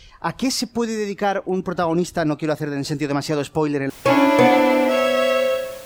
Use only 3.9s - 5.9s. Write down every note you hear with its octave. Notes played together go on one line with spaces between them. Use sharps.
C#4 D4 E4
B3 C5
C#5 E5